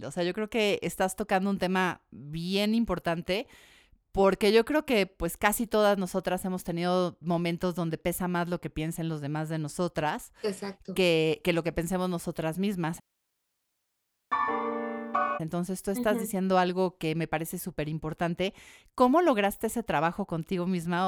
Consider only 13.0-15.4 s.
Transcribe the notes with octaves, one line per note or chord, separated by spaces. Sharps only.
A5 B5 C#6 D6 A6
A#3 D4 A4 G5
D5 F5 F#5 C#6 D#6 F#6